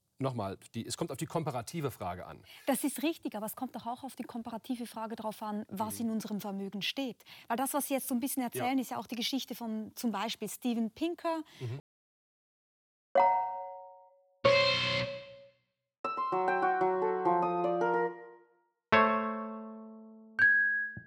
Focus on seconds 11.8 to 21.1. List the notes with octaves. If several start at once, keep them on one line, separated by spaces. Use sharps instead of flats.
C#5 F#5 A#5
B1 C5 C#5
E6
C6
F#3
G5
F#4
F#3
A4
F3
D#6
D5
A#4
A#4
A3 C5 C#5
G6 G#6